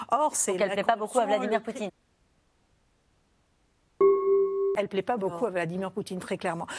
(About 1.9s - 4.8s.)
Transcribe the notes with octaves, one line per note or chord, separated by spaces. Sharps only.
G4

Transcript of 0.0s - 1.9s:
Or, c'est elle ne plaît pas beaucoup à Vladimir Poutine.